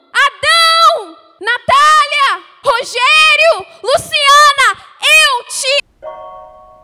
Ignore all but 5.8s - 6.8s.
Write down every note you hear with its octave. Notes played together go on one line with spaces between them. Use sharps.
C#5 D#5 E5 F#5 A#5 C#6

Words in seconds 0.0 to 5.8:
Adão! Natália! Rogério! Luciana! Eu te